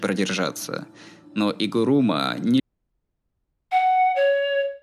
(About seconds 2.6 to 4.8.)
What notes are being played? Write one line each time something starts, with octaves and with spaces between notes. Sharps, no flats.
F#5
C#5